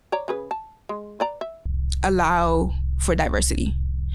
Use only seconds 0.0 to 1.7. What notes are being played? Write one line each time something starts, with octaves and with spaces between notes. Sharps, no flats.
C#5 D5 A#5
C#3 G#4 B4
A5
G#3
B4 D5 A#5
E5